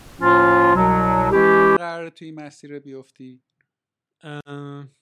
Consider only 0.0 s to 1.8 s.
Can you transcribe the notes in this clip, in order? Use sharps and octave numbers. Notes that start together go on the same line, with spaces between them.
A2 F3 A#3 C#4 F4
C2 B2 F#3
E3 G#3 C#4 E4 G4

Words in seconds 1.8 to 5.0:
قراره توی این مسیر بیفتی؟